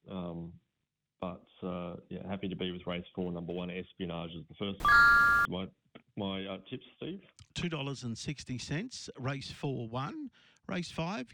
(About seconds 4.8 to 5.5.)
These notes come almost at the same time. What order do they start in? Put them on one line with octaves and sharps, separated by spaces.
D6 G#6 F6